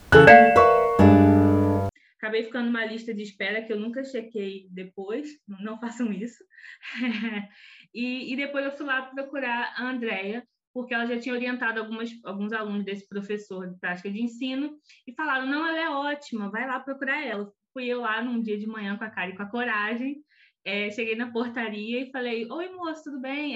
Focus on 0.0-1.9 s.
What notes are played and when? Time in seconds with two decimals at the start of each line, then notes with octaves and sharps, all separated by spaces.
0.12 C#3 E3 A4 F#6
0.27 A3 A#3 D5 F5 C7 C#7 E7
0.56 A#4 B4 E5 C#6
0.99 G2 G#3 D4 A4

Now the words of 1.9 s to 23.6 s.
Acabei ficando numa lista de espera que eu nunca chequei depois, não façam isso. e, e, depois eu fui lá procurar a Andrea, porque ela já tinha orientado algumas, alguns alunos desse professor de prática de ensino, e falaram: não, ela é ótima, vai lá procurar ela. Fui eu lá num dia de manhã com a cara e com a coragem, é, cheguei na portaria e falei: Oi, moço, tudo bem?